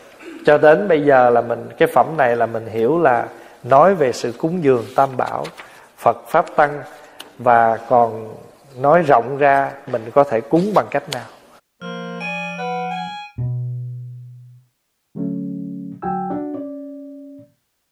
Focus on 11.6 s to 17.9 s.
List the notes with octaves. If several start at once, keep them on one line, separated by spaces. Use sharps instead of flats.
F3 A#3 C5 F6
D5 G#5 D7 D#7
B4 F#5
G#5
B2
D3 F#3 A3 C#4
D2 F#3 F#4 G5 G#5 E6
D4 F#4
C#4 D5